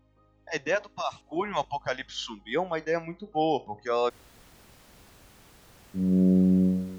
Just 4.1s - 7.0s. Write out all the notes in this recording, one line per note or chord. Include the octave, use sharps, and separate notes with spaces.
F#2